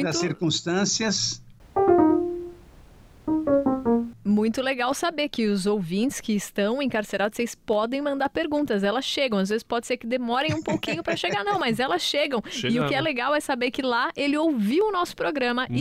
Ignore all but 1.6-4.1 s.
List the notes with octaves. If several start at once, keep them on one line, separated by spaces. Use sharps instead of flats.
G4
F4
D#4
F4
D#4
C#4
C4
A#3